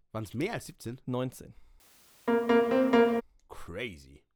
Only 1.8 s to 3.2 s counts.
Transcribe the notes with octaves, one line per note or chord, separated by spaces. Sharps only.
A#3
A#3
C4
A#3